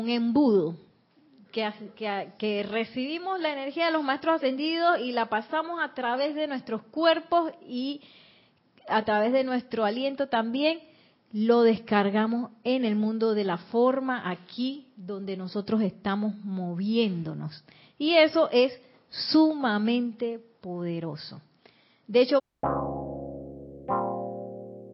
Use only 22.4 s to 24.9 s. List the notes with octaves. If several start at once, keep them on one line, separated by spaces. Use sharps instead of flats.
C#2 C#3 E3 G#3 C4
A#2 G3 C4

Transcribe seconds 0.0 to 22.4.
un embudo que, recibimos la energía de los maestros ascendidos y la pasamos a través de nuestros cuerpos y a través de nuestro aliento también lo descargamos en el mundo de la forma aquí donde nosotros estamos moviéndonos. Y eso es sumamente poderoso. De hecho,